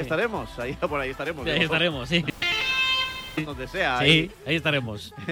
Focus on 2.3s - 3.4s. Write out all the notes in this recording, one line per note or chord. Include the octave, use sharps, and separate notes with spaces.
F4
A4
C5